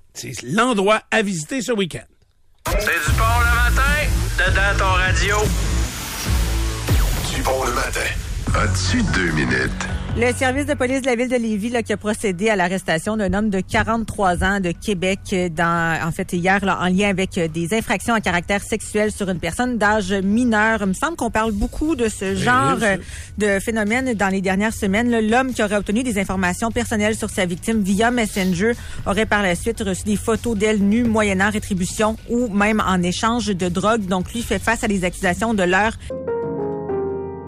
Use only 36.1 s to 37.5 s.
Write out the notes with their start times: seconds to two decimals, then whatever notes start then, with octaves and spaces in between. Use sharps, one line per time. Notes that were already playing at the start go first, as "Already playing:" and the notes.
Already playing: F2 E3 G#3 C5
36.27 A#4
36.43 C#3 E3 G#3
36.58 G#4
36.89 F2 G4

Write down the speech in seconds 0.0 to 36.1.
C'est l'endroit à visiter ce week-end. C'est du pont le matin, dedans ton radio. Du bon le matin. As-tu deux minutes? Le service de police de la ville de Lévis là, qui a procédé à l'arrestation d'un homme de 43 ans de Québec euh, dans en fait hier là, en lien avec euh, des infractions à caractère sexuel sur une personne d'âge mineur. Il me semble qu'on parle beaucoup de ce genre euh, de phénomène dans les dernières semaines. L'homme qui aurait obtenu des informations personnelles sur sa victime via Messenger aurait par la suite reçu des photos d'elle nue moyennant rétribution ou même en échange de drogue. Donc lui fait face à des accusations de l'heure